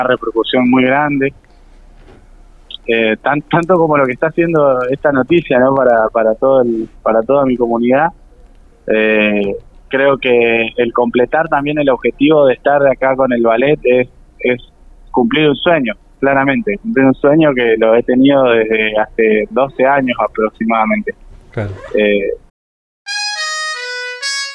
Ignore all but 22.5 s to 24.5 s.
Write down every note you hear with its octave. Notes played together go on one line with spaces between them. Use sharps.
G#5
D#5
B4
C#5